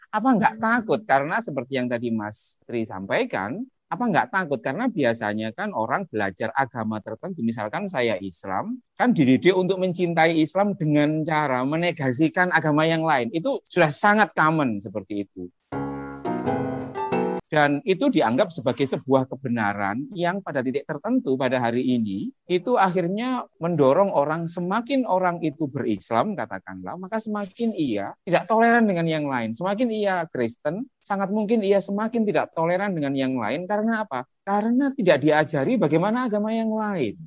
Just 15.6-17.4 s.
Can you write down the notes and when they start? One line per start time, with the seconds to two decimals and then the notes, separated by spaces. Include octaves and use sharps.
15.72 C#2 C#4
16.25 B2 F#3 D#4 F4
16.44 F#1 A2 C3 G#4 B4 G5
16.95 G4 A5
17.12 E3 F#3 B3 A4 G5 E7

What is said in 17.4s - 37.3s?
Dan itu dianggap sebagai sebuah kebenaran yang pada titik tertentu pada hari ini itu akhirnya mendorong orang semakin orang itu berislam katakanlah maka semakin ia tidak toleran dengan yang lain. Semakin ia Kristen sangat mungkin ia semakin tidak toleran dengan yang lain karena apa? Karena tidak diajari bagaimana agama yang lain.